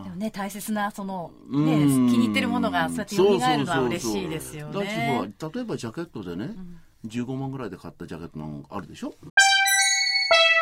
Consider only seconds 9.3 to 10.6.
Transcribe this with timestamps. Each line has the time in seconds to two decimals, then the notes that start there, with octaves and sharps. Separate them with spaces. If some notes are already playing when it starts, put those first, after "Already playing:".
9.37 G5
9.65 B6
9.79 C#7
10.31 E5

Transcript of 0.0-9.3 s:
で。もね、大切な、その、うん。ね、気に入ってるものがそうやって蘇るのは嬉しいですよね。ら例えばジャケットでね、15万ぐらいで買ったジャケットなんかあるでしょ、